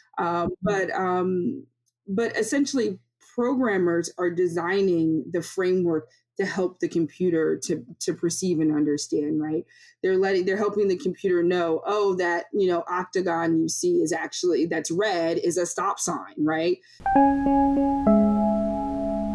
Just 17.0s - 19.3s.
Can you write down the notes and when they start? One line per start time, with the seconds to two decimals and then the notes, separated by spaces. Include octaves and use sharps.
17.06 G5
17.16 C#4 G#5
17.46 C#4
17.77 C#4
18.06 G#3 E5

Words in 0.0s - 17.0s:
Um, but um, but essentially, programmers are designing the framework to help the computer to to perceive and understand right? They're letting they're helping the computer know oh that you know octagon you see is actually that's red is a stop sign right?